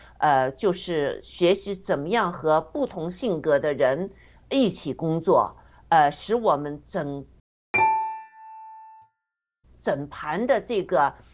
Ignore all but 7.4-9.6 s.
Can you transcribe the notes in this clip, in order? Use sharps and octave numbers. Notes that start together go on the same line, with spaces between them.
A5 D7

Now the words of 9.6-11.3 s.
整盘的这个